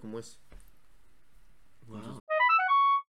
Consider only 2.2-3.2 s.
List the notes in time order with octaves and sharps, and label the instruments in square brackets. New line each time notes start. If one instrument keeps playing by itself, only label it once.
[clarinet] D#5
B5
E6
F#5
C#6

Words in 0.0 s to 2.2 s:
como es. Wow,